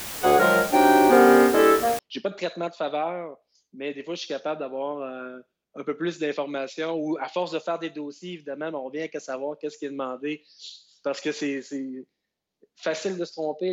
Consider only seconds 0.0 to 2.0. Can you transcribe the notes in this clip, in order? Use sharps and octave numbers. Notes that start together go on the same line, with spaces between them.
D2 G#4 C#5 F#5
D#3 F3 F#3 G#3 F4 A#4
C3 F#3 D4 D#4 G4 G5
D3 G3 B3 C#4 A#4 C5
G#3 D4 E4 G4 A4
A#3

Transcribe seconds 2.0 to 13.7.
J'ai pas de traitement de faveur, mais des fois, je suis capable d'avoir euh, un peu plus d'informations ou à force de faire des dossiers, évidemment, on vient qu'à savoir qu'est-ce qui est demandé parce que c'est facile de se tromper.